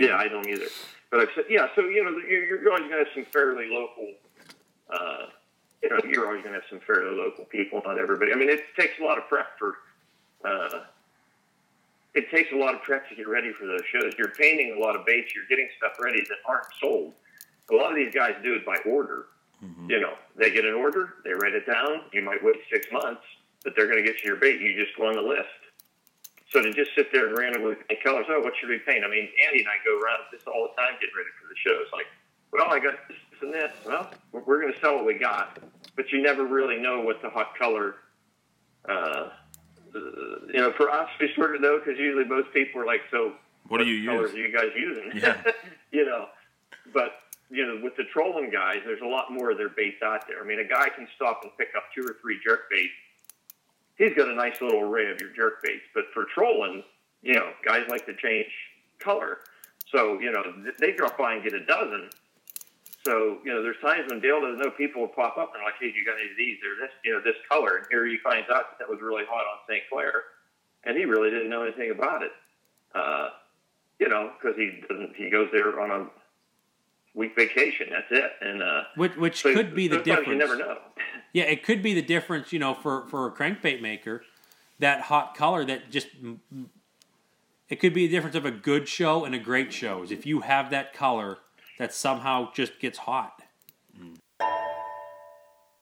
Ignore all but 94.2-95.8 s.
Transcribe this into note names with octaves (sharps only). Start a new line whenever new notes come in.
D5 E5 A5 B5